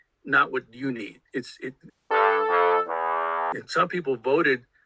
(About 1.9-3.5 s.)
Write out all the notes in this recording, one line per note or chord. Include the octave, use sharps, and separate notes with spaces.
G2 A4
F2
E2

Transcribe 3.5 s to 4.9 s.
some people voted